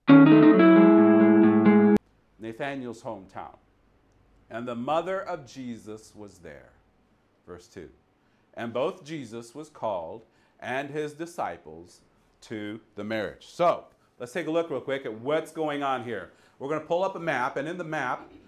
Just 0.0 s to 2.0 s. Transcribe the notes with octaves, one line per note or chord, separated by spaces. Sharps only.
D#3 C#4
D#4
A3
D#4
F#3
E4
G#3
A2
G#3
A2
G#3